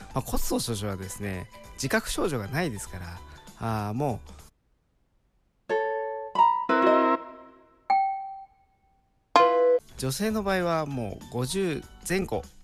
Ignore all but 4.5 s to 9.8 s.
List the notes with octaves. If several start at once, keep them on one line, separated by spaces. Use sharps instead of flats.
A4 C#5
A#5 B5
C4 E4 A#4 B4
F#4 D#5
G5
E4 F4 B4